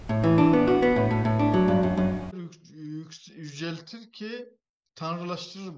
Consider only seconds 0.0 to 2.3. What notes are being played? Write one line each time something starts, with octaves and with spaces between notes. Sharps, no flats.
A2
E3
D4
B3
F#4
B3
A2
A2
A2
D4
F#3
G2
F#2
F#2